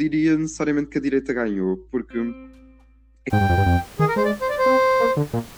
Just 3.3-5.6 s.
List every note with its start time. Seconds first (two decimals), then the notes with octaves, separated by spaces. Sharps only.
3.32 G#2 G5
3.41 G2
3.49 F2
3.58 G2
3.66 F2
3.99 D#3 G#4
4.08 A#4
4.16 G#3 C5
4.25 D5
4.41 C5
4.49 D5
4.58 C5
4.66 C4
5.00 A#3
5.17 D3
5.34 A#2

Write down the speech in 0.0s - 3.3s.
diria necessariamente que a direita ganhou, porque é